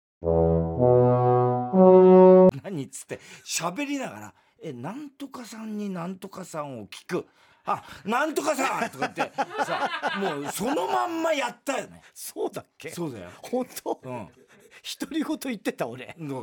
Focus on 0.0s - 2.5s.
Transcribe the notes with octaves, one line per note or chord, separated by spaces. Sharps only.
E2
B2
F#3